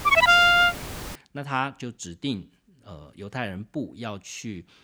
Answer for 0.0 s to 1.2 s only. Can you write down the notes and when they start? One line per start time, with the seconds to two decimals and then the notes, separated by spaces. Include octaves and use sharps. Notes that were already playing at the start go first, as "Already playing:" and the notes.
0.05 D6
0.11 C#6
0.16 E5
0.21 B5
0.27 F5